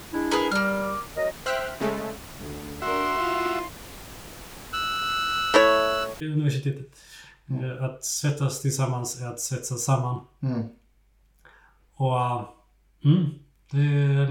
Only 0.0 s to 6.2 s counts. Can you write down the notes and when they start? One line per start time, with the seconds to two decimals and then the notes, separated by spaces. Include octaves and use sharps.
0.13 G#3 D4 E4
0.31 G#4 A#4 B4
0.52 G3 A#3 F6
1.17 F#3 A#4 D#5
1.46 C5 E5 G5 F6 F#6 B6
1.80 C#3 G#3 A3
2.39 D2
2.82 D4 F#4 A#4 E5 C6
3.15 E4 F4
4.73 E6 F#6
5.54 A3 E4 C#5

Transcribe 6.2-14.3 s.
i universitetet. Mm. Eh, Att svettas tillsammans är att svetsas samman. Mm. Och uh, mm, det